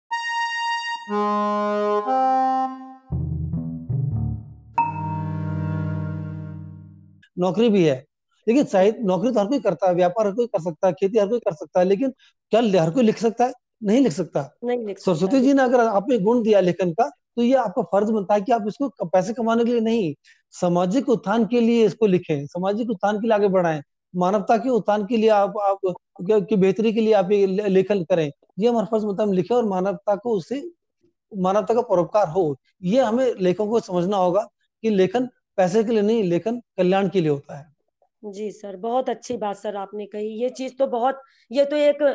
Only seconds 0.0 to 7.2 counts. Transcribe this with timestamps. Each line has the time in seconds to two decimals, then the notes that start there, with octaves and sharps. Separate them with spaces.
0.12 A#5
1.10 G#3
2.06 C4
3.12 E2 C3 D#3 E3
3.53 E3 B3
3.89 B2 D3
4.11 D2 A2
4.78 G2 D#3 A#5